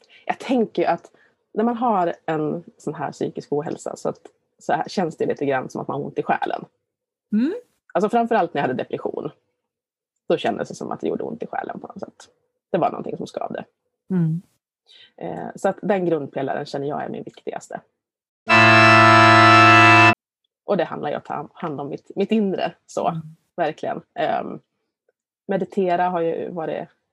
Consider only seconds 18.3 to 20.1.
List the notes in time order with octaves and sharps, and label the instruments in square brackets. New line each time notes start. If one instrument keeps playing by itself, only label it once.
[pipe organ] A2 E4 F4 E6